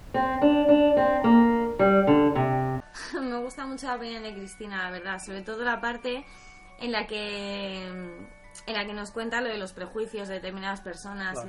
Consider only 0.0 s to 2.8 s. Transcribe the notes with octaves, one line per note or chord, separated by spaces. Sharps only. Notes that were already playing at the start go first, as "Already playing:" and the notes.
C4
D4
D4
C4
A#3
G3
D3
C3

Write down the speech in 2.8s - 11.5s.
Me gusta mucho la opinión de Cristina, la verdad, sobre todo la parte en la que en la que nos cuenta lo de los prejuicios de determinadas personas Claro.